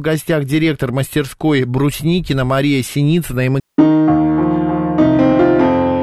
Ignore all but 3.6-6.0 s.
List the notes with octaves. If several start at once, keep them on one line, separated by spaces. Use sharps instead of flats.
D#3 D#4
D#2
F3
F3
C2 D#4
C4
C3
F4
F2 C4